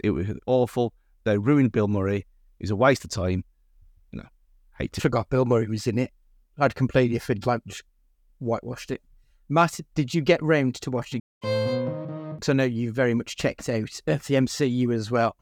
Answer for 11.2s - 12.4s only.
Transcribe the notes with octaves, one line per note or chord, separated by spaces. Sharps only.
A2 C5
B2
D#3
D#3